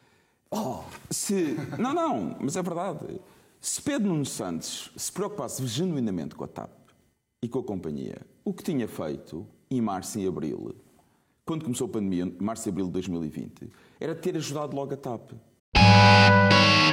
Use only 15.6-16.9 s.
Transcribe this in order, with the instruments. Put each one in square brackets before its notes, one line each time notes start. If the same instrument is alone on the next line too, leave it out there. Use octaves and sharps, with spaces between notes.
[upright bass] G#2 F#3 [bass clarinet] G3 [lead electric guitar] B3 G#5 [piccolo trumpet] B4
[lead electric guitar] D#3 C#5